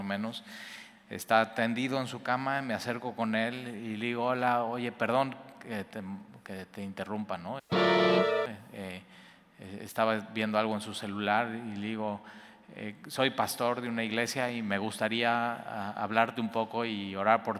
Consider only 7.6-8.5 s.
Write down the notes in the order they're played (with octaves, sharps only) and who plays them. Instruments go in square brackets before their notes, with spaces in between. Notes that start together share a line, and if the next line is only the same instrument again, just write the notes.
[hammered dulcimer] A2 A#5 [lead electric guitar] F#3 F4 [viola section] A#4 D5 [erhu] E5